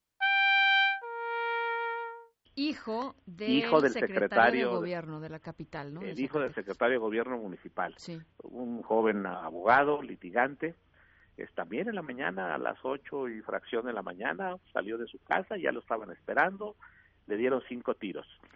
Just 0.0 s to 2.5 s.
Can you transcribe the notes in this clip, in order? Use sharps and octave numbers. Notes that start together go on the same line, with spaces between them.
G5
A#4